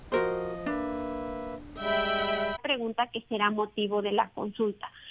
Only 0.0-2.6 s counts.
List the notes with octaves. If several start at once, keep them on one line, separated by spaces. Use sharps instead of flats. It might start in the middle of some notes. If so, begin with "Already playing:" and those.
F3 F#4 A#4 C5 D#5
A#3 D4 B4 E5
G3 G#3 E5 G5 B5